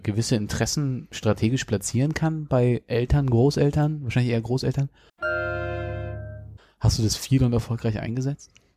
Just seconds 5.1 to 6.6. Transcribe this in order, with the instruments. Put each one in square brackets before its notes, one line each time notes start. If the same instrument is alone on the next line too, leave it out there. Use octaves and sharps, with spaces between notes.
[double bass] D2 G#2 [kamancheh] F4 C5 [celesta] D#5 E6 G6 [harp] F6